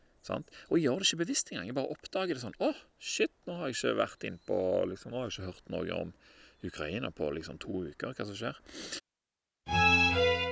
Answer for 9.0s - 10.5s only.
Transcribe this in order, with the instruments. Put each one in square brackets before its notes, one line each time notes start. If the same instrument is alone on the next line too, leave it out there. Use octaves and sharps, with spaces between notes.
[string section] F2 G#5 E6
B4 F5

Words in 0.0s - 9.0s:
Sant? Og jeg gjør det ikke bevisst engang. Jeg bare oppdager det sånn Å, oh, shit, nå har jeg ikke vært innpå liksom, Nå har jeg ikke hørt noe om Ukraina på liksom to uker, hva som skjer.